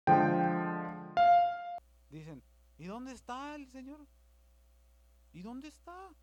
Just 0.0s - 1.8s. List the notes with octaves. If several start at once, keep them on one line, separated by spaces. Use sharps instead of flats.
D3 F3 G#3 G5
F5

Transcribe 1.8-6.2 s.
dicen, ¿y dónde está el Señor? ¿Y dónde está?